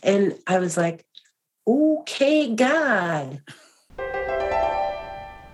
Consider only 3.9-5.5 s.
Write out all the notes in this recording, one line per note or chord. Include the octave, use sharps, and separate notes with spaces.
G4 C5
G4 C5
C5 E5
D5 G5
E5 A5
D5 G5